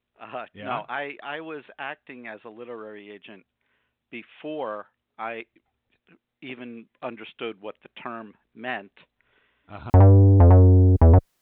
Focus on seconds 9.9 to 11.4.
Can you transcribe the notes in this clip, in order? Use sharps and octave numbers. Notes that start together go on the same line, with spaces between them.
F#2
G2
F2
F#2
E2
F#2